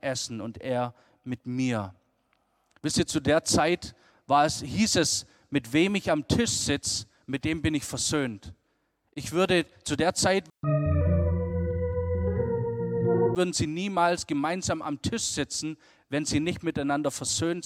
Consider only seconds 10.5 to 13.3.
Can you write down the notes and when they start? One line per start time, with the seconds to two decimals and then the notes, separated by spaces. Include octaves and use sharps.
10.63 D3 D#5
10.85 F2
10.92 D5
11.01 B4
11.07 F3 D5
11.22 B4
11.28 F3
11.50 F2
11.71 F2
11.93 F2
12.15 F#3
12.27 G#4
12.36 A#2 A#4
12.58 A#2
12.80 F3
13.01 A#2 F4
13.14 F#4